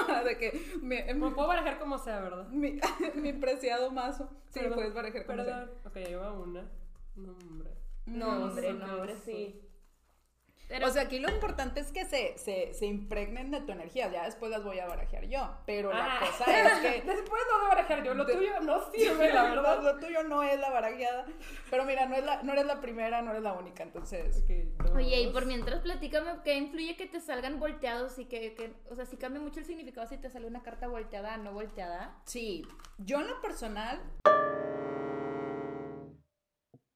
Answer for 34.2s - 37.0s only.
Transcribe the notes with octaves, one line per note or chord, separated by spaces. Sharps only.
D#2 A2 C#3 D5 D#5 D6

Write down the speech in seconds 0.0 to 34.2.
de que Me puedo barajar como sea, ¿verdad? mi, mi preciado mazo. Sí, Perdón, puedes barajar como sea. Perdón. Ok, lleva una. Nombre. Nombre, Oso, nombre, oso. sí. Pero O sea, aquí lo importante es que se, se, se impregnen de tu energía. Ya después las voy a barajear yo. Pero la Ah. cosa es que. Después no de barajar yo, lo De- tuyo no sirve, la verdad. Lo tuyo no es la barajeada. Pero mira, no, es la, no eres la primera, no eres la única. Entonces. Oye, y por mientras platícame, ¿qué influye que te salgan volteados y que, que- o sea, si cambia mucho el significado si te sale una carta volteada, no volteada? Sí, yo en lo personal,